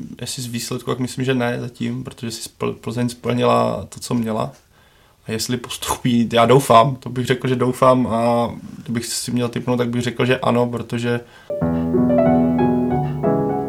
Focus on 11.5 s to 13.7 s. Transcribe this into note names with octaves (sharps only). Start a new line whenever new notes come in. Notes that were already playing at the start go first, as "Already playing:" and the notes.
Already playing: D5
E2
B2 F#3
D5
E5
E2 F#5
B2 F#3 G#5
D2 F#5
C#3 E3 G#3 E5
F#5